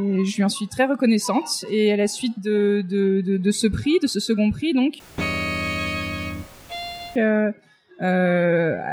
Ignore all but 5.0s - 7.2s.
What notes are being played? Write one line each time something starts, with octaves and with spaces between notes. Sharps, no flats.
E2 G2 C#5 D#5
F5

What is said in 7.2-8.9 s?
euh, euh,